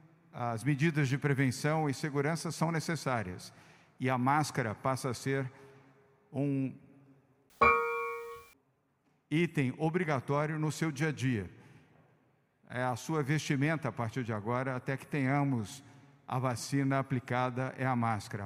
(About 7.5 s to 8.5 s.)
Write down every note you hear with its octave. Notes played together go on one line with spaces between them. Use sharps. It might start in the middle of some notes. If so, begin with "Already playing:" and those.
A#4 C#6 D#6 D7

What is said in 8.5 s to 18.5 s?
item obrigatório no seu dia a dia. É a sua vestimenta a partir de agora, até que tenhamos a vacina aplicada, é a máscara.